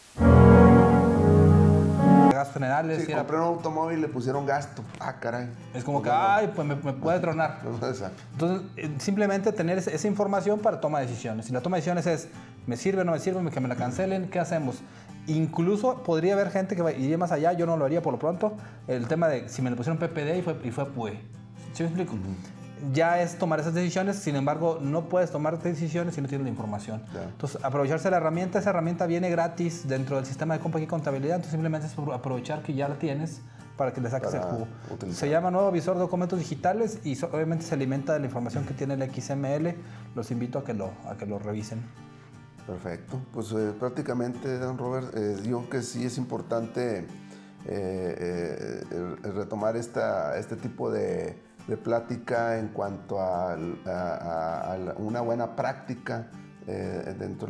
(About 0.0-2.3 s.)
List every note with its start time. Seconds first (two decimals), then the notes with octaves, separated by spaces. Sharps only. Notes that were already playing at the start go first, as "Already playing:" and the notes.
0.18 E2 B2 F#3 A#3 C#4
1.08 F#2 D#3 G#3
1.98 D3 F#3 A#3 C#4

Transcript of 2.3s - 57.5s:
gastos generales, Sí, si era... compré un automóvil y le pusieron gasto. Ah, caray. Es como que, ay, pues me, me puede tronar. Exacto. Entonces, eh, simplemente tener esa, información para toma de decisiones. Si la toma de decisiones es, ¿me sirve o no me sirve? Que me la cancelen, ¿qué hacemos? Incluso podría haber gente que iría más allá, yo no lo haría por lo pronto, el tema de si me le pusieron PPD y fue, y fue PUE. ¿Sí me explico? Ya es tomar esas decisiones, sin embargo, no puedes tomar decisiones si no tienes la información. Claro. Entonces, aprovecharse de la herramienta, esa herramienta viene gratis dentro del sistema de compra y contabilidad, entonces simplemente es aprovechar que ya la tienes para que le saques el jugo. utilizar. Se llama Nuevo Visor de Documentos Digitales y obviamente se alimenta de la información que tiene el XML. Los invito a que lo, a que lo revisen. Perfecto. Pues eh, prácticamente, don Robert, eh, yo que sí es importante eh, eh, retomar esta, este tipo de, plática en cuanto a, una buena práctica dentro